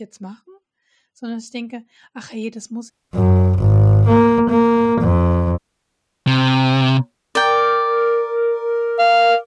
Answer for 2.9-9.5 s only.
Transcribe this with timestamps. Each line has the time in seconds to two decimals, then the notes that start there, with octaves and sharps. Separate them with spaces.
3.14 F#2
3.58 G#1
4.08 A#3
4.50 A#3
5.01 F2
6.27 C3
7.35 A#4 D5 G5
8.99 F5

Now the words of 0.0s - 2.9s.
jetzt machen, sondern ich denke, ach hey, das muss